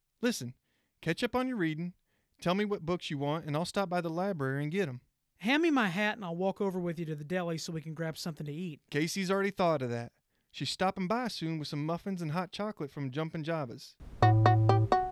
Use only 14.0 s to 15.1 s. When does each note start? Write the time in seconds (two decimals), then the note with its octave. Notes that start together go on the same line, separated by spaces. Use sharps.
14.22 A2 F#4
14.46 F#4
14.69 G4
14.92 F#4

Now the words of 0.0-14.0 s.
Listen, catch up on your reading, tell me what books you want, and I'll stop by the library and get get 'em. Hand me my hat and I'll walk over with you to the deli so we can grab something to eat. Casey's already thought of that. She's stopping by soon with some muffins and hot chocolate from Jumpin' Java's.